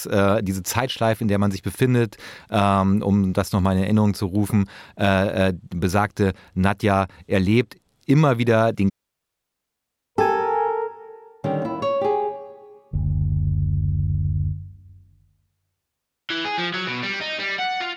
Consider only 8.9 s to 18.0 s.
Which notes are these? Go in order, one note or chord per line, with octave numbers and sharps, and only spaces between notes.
G4 A4 A#4 G#5
D3 D#3 G3 C#4
D#2 E4
C#5
G4 G#4
F#1 D2
E3
G#4
F3
F#3
B2
G3
D#4
G3
F#5
F4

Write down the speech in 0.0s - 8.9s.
äh, diese Zeitschleife, in der man sich befindet, ähm, um das nochmal in Erinnerung zu rufen, äh, äh, besagte Nadja erlebt immer wieder den